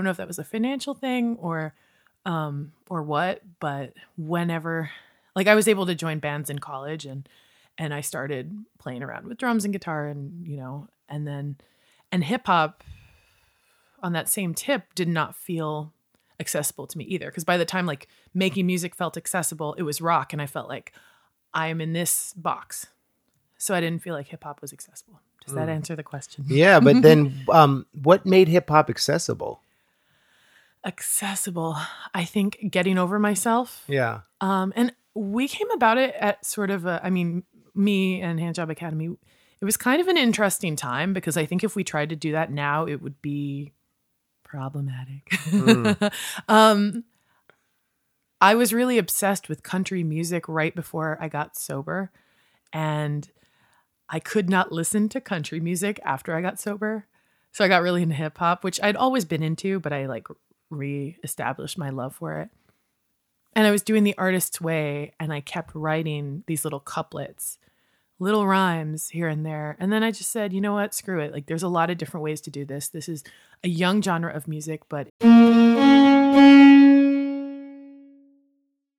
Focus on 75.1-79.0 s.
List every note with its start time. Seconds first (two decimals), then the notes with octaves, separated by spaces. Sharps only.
75.22 A#3
75.50 A#3
75.78 C#4
76.35 C#4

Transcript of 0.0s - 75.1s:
know if that was a financial thing or um or what, but whenever like I was able to join bands in college and and I started playing around with drums and guitar and you know and then and hip hop on that same tip did not feel accessible to me either. Because by the time like making music felt accessible it was rock and I felt like I am in this box. So I didn't feel like hip hop was accessible. Does that answer the question? Yeah, but then um, what made hip hop accessible? accessible I think getting over myself. Yeah. Um, and we came about it at sort of a, I mean, me and Hand Job Academy, it was kind of an interesting time because I think if we tried to do that now, it would be problematic. um, I was really obsessed with country music right before I got sober. And I could not listen to country music after I got sober. So I got really into hip hop, which I'd always been into, but I like re-established my love for it and I was doing the artist's way and I kept writing these little couplets, little rhymes here and there. And then I just said, you know what, screw it. Like there's a lot of different ways to do this. This is a young genre of music, but